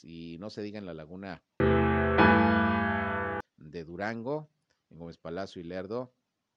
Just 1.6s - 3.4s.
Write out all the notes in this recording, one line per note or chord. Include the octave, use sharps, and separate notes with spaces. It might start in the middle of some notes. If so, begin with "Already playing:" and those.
Already playing: E2 C3 E3 A3
G2 E3 A3 G#5